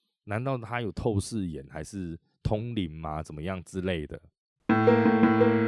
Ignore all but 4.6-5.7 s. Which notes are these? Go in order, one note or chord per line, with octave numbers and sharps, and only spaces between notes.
A2
A#3
A2
A2
A#3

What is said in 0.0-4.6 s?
难道他有透视眼还是通灵吗？怎么样之类的？